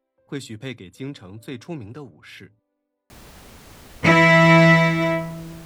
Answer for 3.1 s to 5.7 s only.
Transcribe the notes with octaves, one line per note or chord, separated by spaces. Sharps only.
E3 E4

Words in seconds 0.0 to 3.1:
会许配给京城最出名的武士。